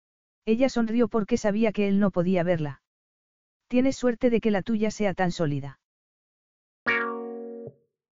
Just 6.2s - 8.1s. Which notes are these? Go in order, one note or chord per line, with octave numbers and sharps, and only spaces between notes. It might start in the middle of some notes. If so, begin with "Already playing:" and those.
A#3 C#4 F#4 A#4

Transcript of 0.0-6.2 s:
Ella sonrió porque sabía que él no podía verla. Tienes suerte de que la tuya sea tan sólida.